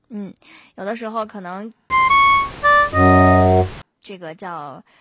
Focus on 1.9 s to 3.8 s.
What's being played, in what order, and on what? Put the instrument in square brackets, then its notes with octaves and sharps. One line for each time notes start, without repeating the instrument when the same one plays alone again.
[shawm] C6
C#6
D5
[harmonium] F#2 [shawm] D#5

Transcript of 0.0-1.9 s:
嗯，有的时候可能